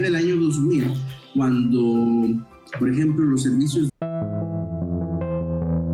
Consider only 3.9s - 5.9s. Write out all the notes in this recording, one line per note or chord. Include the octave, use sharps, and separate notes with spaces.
E3 E5
G#2
E3
F2
F2
E3
E2 C5
E2
E2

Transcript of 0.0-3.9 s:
del año 2000, cuando, por ejemplo, los servicios